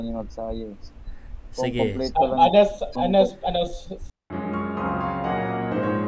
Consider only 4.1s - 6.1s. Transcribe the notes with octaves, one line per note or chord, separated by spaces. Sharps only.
F#2 F3 G#3 C#4
C#6 F6
C#2 C#3 F#3 C4 C6 D#6
C#5 F5
A#2 F#3 A#3 C#4 D#5 F#5
D#5
C#5
G#2 F3 G#3 C5
C#5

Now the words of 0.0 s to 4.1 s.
ni Magsayo. Kung Sige. complete Um, lang, anas, anas, anas,